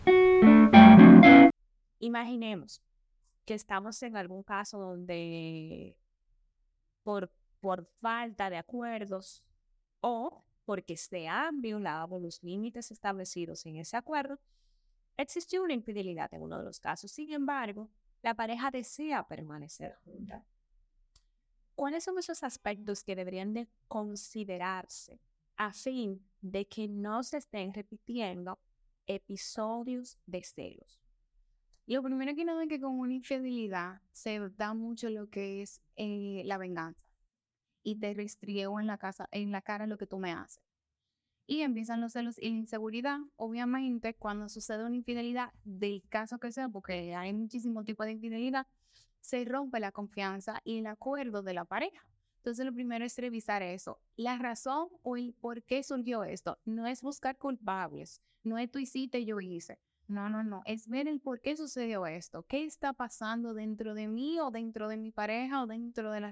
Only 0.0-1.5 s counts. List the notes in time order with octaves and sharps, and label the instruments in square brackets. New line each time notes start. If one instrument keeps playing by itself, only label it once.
[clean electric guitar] F#4
A3 D4
F#2 G3 A3 G5
F3 F#3 A3 C4 D4
B3 C#4 E4 F5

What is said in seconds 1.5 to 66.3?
Imaginemos que estamos en algún caso donde por, por falta de acuerdos o porque se han violado los límites establecidos en ese acuerdo, existió una infidelidad en uno de los casos. Sin embargo, la pareja desea permanecer junta. ¿Cuáles son esos aspectos que deberían de considerarse a fin de que no se estén repitiendo episodios de celos? Lo primero que nada es que con una infidelidad se da mucho lo que es eh, la venganza y te restriego en la, casa, en la cara lo que tú me haces. Y empiezan los celos y la inseguridad. Obviamente, cuando sucede una infidelidad, del caso que sea, porque hay muchísimo tipo de infidelidad, se rompe la confianza y el acuerdo de la pareja. Entonces, lo primero es revisar eso. La razón o el por qué surgió esto no es buscar culpables, no es tú hiciste, yo hice. No, no, no. Es ver el por qué sucedió esto. ¿Qué está pasando dentro de mí o dentro de mi pareja o dentro de la